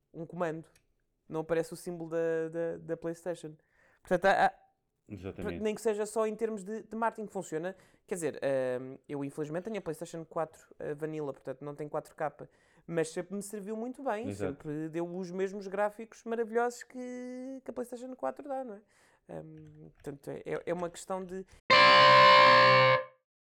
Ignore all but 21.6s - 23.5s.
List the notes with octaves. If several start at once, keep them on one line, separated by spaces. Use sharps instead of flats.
C5 D5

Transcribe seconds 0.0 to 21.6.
um comando, não aparece o símbolo da, da, da Playstation. Portanto, há- Exatamente. nem que seja só em termos de, de marketing funciona. Quer dizer, hum, eu infelizmente tenho a PlayStation 4 uh, Vanilla, portanto não tem 4K, mas sempre me serviu muito bem, Exato. sempre deu os mesmos gráficos maravilhosos que, que a PlayStation 4 dá, não é? Hum, portanto, é, é uma questão de.